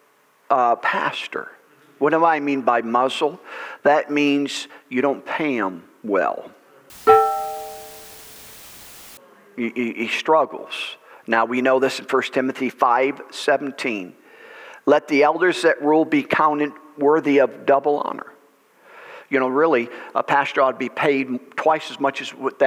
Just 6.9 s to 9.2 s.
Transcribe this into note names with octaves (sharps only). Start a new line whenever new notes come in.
A4 D#5 G5